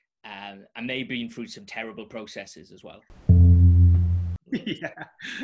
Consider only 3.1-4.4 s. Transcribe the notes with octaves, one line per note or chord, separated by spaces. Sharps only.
F2